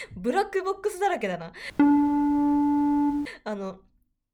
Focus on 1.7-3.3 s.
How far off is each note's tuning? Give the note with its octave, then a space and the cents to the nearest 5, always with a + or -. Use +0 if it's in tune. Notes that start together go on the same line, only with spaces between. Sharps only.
D4 -20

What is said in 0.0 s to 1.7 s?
ブラックボックスだらけだな。